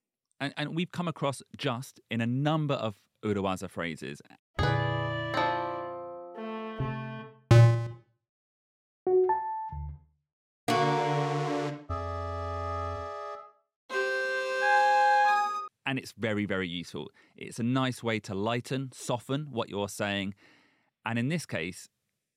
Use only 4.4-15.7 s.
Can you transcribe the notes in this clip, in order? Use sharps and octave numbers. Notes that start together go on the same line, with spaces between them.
F2 A#2 D3 E4 G#4 B4 D5
F3 C4
A3
C3 A3
A#2
F#4
A5
D2
D3 A#3 F#4
F2 G#4 D5 E5
G4 C5
G#5
D#6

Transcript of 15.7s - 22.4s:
and it's very, very useful. It's a nice way to lighten, soften what you're saying. And in this case,